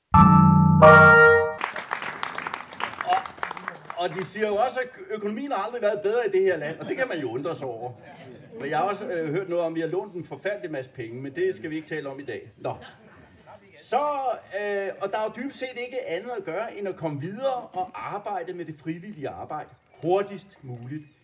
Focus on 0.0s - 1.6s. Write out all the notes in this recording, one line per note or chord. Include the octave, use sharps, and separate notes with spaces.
F#2 D#3 G#3 A5 D6 E6
A#4 D#5 G5 C#6 D6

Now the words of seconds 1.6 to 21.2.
Og, og de siger jo også, at økonomien har aldrig været bedre i det her land, og det kan man jo undre sig over. Men jeg har også øh, hørt noget om, at vi har lånt en forfærdelig masse penge, men det skal vi ikke tale om i dag. Nå. Så, øh, og der er jo dybest set ikke andet at gøre, end at komme videre og arbejde med det frivillige arbejde hurtigst muligt.